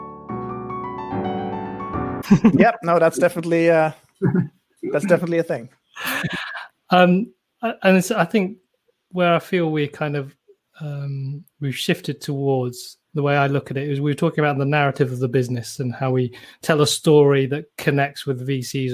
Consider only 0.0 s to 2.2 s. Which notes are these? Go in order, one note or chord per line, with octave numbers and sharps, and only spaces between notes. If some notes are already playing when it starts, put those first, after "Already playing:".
Already playing: D2 D3 F#3 A5 C#6
C#2 B2 F#3 C#6
D6
C#6
B5
A5
A1 G2 D3 F#3 G5
F#5
G5
A5
A5
C#6
F#1 E2 B2 F#3 D6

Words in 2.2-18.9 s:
yep, no, that's definitely uh, that's definitely a thing. Um, and I think where I feel we kind of um, we've shifted towards the way I look at it is we were talking about the narrative of the business and how we tell a story that connects with VCs